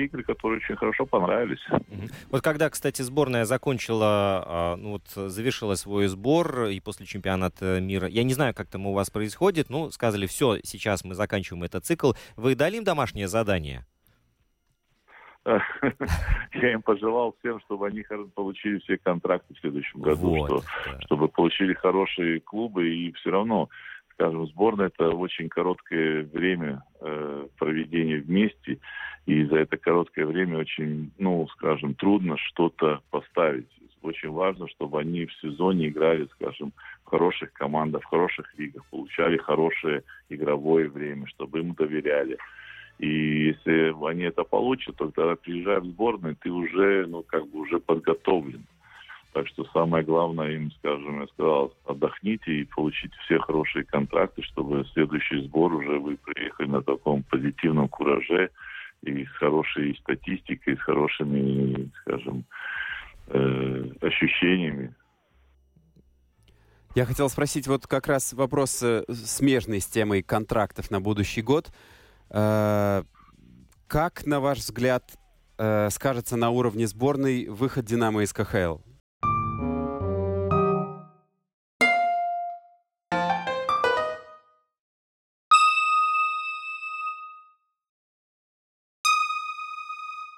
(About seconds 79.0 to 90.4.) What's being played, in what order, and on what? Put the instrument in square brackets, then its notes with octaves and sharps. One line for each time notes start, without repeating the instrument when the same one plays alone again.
[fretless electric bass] G1 A2 [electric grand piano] D6
[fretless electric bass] D#2 B3 [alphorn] C#3
[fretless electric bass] F#2 [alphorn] G3
[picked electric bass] D#3 F#3 [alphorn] G4 [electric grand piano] D#6
[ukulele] F5
[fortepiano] F3
G5
C5
D6
B4
D#5
[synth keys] D#6 E7
[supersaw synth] D#6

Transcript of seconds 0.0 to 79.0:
игры, которые очень хорошо понравились. Вот когда, кстати, сборная закончила, а, ну вот, завершила свой сбор и после чемпионата мира, я не знаю, как там у вас происходит, ну, сказали, все, сейчас мы заканчиваем этот цикл. Вы дали им домашнее задание? Я им пожелал всем, чтобы они получили все контракты в следующем году, вот, что, да. чтобы получили хорошие клубы и все равно скажем, сборная это очень короткое время э, проведения вместе, и за это короткое время очень, ну, скажем, трудно что-то поставить. Очень важно, чтобы они в сезоне играли, скажем, в хороших командах, в хороших лигах, получали хорошее игровое время, чтобы им доверяли. И если они это получат, то когда приезжая в сборную, ты уже, ну, как бы уже подготовлен. Так что самое главное им, скажем, я сказал, отдохните и получите все хорошие контракты, чтобы следующий сбор уже вы приехали на таком позитивном кураже и с хорошей статистикой, с хорошими, скажем, э, ощущениями. Я хотел спросить вот как раз вопрос э, смежный с темой контрактов на будущий год. Э, как, на ваш взгляд, э, скажется на уровне сборной выход «Динамо» из КХЛ?